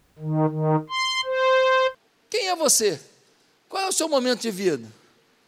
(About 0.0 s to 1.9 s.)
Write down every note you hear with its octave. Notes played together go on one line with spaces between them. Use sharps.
D#3
D#3
C6
C5